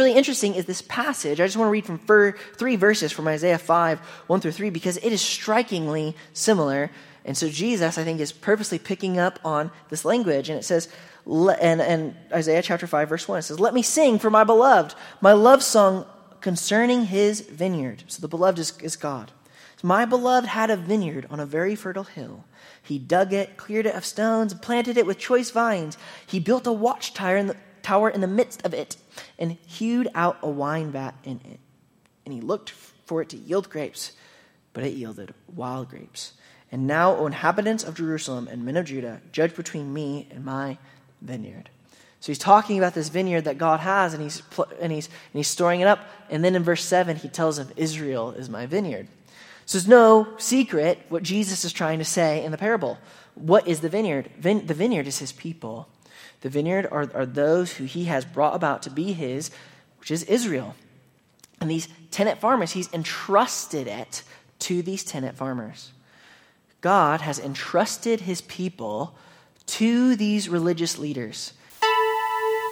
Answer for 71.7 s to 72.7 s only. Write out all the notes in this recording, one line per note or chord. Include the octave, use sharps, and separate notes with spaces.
A4 A5 B5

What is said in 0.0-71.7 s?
really interesting is this passage. I just want to read from three verses from Isaiah 5, 1 through 3, because it is strikingly similar. And so Jesus, I think, is purposely picking up on this language. And it says, and, and Isaiah chapter 5, verse 1, it says, Let me sing for my beloved, my love song concerning his vineyard. So the beloved is, is God. So my beloved had a vineyard on a very fertile hill. He dug it, cleared it of stones, planted it with choice vines. He built a watchtower in the, tower in the midst of it and hewed out a wine vat in it. And he looked for it to yield grapes, but it yielded wild grapes. And now, O inhabitants of Jerusalem and men of Judah, judge between me and my vineyard. So he's talking about this vineyard that God has, and he's, and he's, and he's storing it up. And then in verse 7, he tells them, Israel is my vineyard. So it's no secret what Jesus is trying to say in the parable. What is the vineyard? Vin- the vineyard is his people. The vineyard are, are those who he has brought about to be his, which is Israel. And these tenant farmers, he's entrusted it to these tenant farmers. God has entrusted his people to these religious leaders,